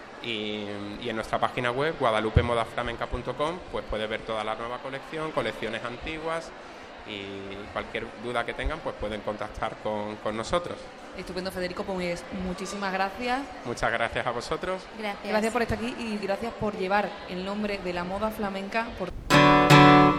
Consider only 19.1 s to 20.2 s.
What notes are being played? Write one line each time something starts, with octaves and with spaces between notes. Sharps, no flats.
D3 F#3 B3 D4
D3 F#3 B3 D4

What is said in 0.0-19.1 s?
Y, en nuestra página web, guadalupemodaflamenca.com, pues puedes ver toda la nueva colección, colecciones antiguas y cualquier duda que tengan, pues pueden contactar con, con nosotros. Estupendo, Federico. Pues muchísimas gracias. Muchas gracias a vosotros. Gracias. Gracias por estar aquí y gracias por llevar el nombre de la moda flamenca por